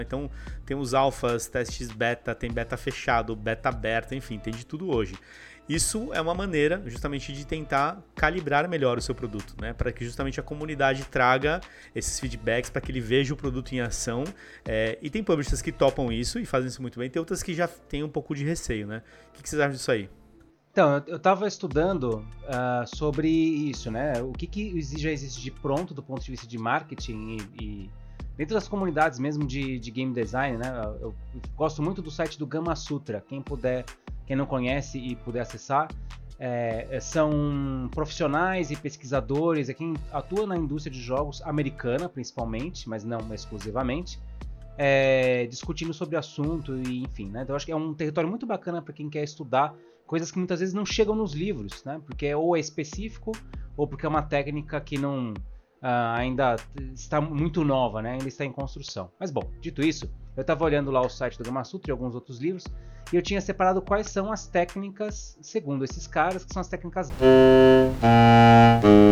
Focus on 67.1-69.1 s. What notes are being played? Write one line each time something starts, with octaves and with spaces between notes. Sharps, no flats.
C3
A#2
G#2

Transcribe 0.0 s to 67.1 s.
Então, tem os alfas, testes beta, tem beta fechado, beta aberta, enfim, tem de tudo hoje. Isso é uma maneira, justamente, de tentar calibrar melhor o seu produto, né? Para que justamente a comunidade traga esses feedbacks, para que ele veja o produto em ação. É, e tem publishers que topam isso e fazem isso muito bem, tem outras que já têm um pouco de receio, né? O que vocês acham disso aí? Então, eu estava estudando uh, sobre isso, né? O que, que já existe de pronto do ponto de vista de marketing e, e dentro das comunidades mesmo de, de, game design, né? Eu, gosto muito do site do Gama Sutra. Quem puder, quem não conhece e puder acessar, é, são profissionais e pesquisadores, é quem atua na indústria de jogos americana, principalmente, mas não exclusivamente. É, discutindo sobre assunto e enfim, né? Então acho que é um território muito bacana para quem quer estudar coisas que muitas vezes não chegam nos livros, né? Porque ou é específico ou porque é uma técnica que não uh, ainda está muito nova, né? Ainda está em construção. Mas bom, dito isso, eu estava olhando lá o site do Gama Sutra e alguns outros livros e eu tinha separado quais são as técnicas, segundo esses caras, que são as técnicas